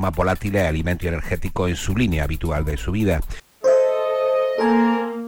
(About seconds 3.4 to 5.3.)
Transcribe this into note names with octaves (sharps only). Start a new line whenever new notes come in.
A4 C5 D#5 E5
A#3 C4 A4 A#4 G#5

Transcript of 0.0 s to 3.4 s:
más volátiles de alimentos y energéticos en su línea habitual de subida.